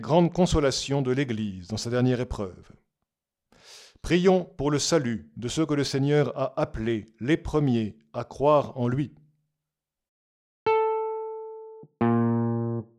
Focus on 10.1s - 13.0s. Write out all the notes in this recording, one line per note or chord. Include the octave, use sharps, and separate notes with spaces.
A4
A#2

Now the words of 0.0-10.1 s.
grandes consolations de l'Église dans sa dernière épreuve. Prions pour le salut de ceux que le Seigneur a appelés les premiers à croire en lui.